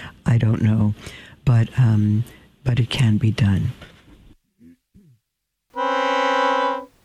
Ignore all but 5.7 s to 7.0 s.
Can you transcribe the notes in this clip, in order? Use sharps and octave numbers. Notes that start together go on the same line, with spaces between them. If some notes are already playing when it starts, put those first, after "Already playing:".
C4 C#4 B4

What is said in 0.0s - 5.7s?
I don't know, but um, but it can be done.